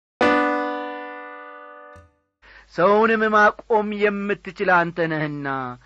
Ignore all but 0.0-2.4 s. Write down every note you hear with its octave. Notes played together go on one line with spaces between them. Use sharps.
B3 D4